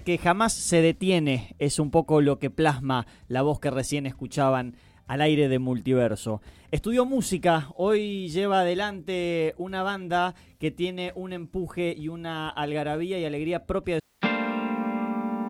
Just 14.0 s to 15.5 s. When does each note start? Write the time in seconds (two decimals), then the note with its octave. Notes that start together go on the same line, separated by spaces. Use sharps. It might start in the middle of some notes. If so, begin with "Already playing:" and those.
14.23 G3 A3 A#3 D4 C5 F5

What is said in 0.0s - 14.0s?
que jamás se detiene es un poco lo que plasma la voz que recién escuchaban al aire de Multiverso. Estudió música, hoy lleva adelante una banda que tiene un empuje y una algarabía y alegría propia de